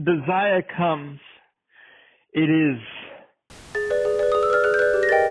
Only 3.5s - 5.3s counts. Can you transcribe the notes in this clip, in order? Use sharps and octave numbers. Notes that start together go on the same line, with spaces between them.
G#4 A6
B4 D5
G#4
B4 D5
G#4 D#6
E6
B4 D5 F6
G#4 F#6
G6
B4 D5 F#6
G4
A#6
A#4 D#5 G5 A6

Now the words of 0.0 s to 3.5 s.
desire comes, it is